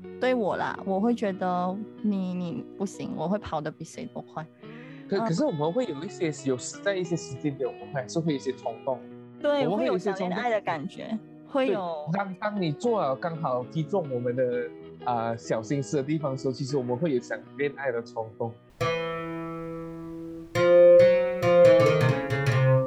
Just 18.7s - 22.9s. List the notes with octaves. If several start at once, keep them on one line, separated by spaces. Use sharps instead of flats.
E3
F3
F#3
F3
E3
D3
D#3
C3
C#3
C#3
C#3
C3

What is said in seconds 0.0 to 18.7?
对我啦，我会觉得你你不行，我会跑得比谁都快。可可是我们会有一些有时在一些时间点，我们还是会有一些冲动。对，我们会有一些恋爱的感觉，会有。当当你做了刚好击中我们的啊小心思的地方的时候，其实我们会有想恋爱的冲动。